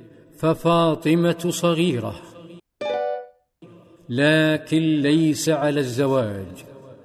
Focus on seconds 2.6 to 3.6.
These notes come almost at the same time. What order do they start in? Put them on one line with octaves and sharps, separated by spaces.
D5 G#5 B4 F#5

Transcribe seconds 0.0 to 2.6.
ففاطمة صغيرة